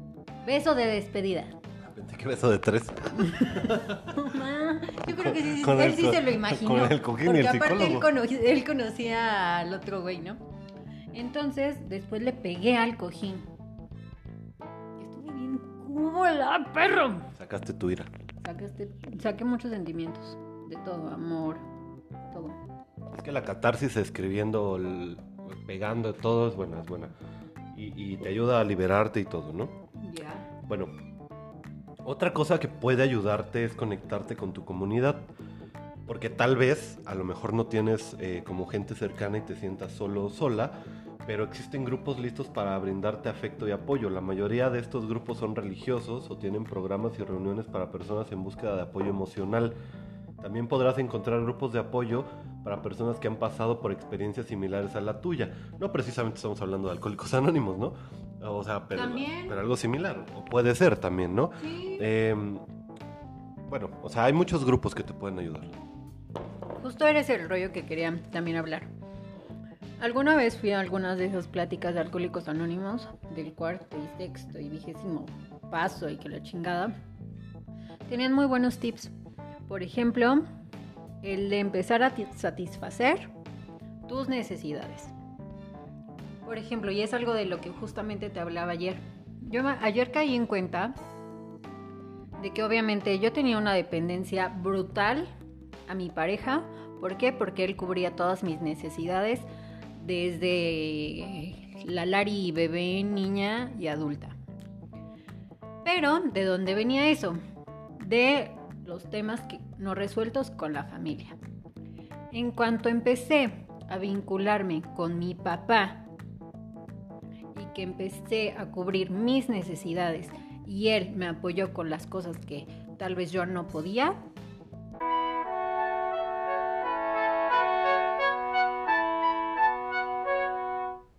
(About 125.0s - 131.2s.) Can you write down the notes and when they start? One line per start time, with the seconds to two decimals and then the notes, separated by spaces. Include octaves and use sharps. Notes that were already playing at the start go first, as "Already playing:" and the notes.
Already playing: B3 E4
125.09 B5
125.43 A3 F#4
125.78 A5
126.12 A3 F#4 E5
126.46 C#5
126.81 A3 C#4 E4 B4
127.15 A4
127.49 A3 F#4 B4
127.84 C#5
128.18 B3 F#4 C#5
128.52 F#5
128.87 A3 E4 A5
129.21 B5
129.56 B3 F#4 A5
129.90 F#5
130.25 B3 F#4 C#5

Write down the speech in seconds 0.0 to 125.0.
Beso de despedida. Pensé que beso de tres. Yo creo que sí, Con él el sí se lo imaginó. con el cojín y porque el aparte él, cono- él conocía al otro güey, ¿no? Entonces, después le pegué al cojín. Estuve bien cúbola, perro. Sacaste tu ira. Sacaste, saqué muchos sentimientos. De todo, amor, todo. Es que la catarsis escribiendo, el- pegando, todo es buena, es buena. Y, y te ayuda a liberarte y todo, ¿no? Ya. Bueno, otra cosa que puede ayudarte es conectarte con tu comunidad. Porque tal vez, a lo mejor no tienes eh, como gente cercana y te sientas solo o sola, pero existen grupos listos para brindarte afecto y apoyo. La mayoría de estos grupos son religiosos o tienen programas y reuniones para personas en búsqueda de apoyo emocional. También podrás encontrar grupos de apoyo para personas que han pasado por experiencias similares a la tuya. No precisamente estamos hablando de alcohólicos anónimos, ¿no? O sea, pero, pero algo similar. O puede ser también, ¿no? Sí. Eh, bueno, o sea, hay muchos grupos que te pueden ayudar. Justo eres el rollo que quería también hablar. Alguna vez fui a algunas de esas pláticas de Alcohólicos Anónimos, del cuarto y sexto y vigésimo paso y que la chingada. Tenían muy buenos tips. Por ejemplo, el de empezar a ti- satisfacer tus necesidades. Por ejemplo, y es algo de lo que justamente te hablaba ayer. Yo ayer caí en cuenta de que obviamente yo tenía una dependencia brutal a mi pareja. ¿Por qué? Porque él cubría todas mis necesidades desde la Lari bebé, niña y adulta. Pero, ¿de dónde venía eso? De los temas que no resueltos con la familia. En cuanto empecé a vincularme con mi papá y que empecé a cubrir mis necesidades y él me apoyó con las cosas que tal vez yo no podía,